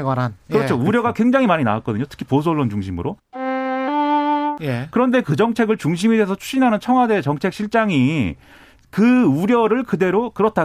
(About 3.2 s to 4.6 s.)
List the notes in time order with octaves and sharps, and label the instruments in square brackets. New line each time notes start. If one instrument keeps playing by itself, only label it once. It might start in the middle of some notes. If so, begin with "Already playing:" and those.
[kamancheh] C4
D4